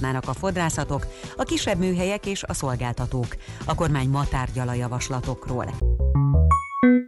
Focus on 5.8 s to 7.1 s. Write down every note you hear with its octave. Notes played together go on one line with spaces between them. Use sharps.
A#1
C2
C#3
D#2
C#6
B3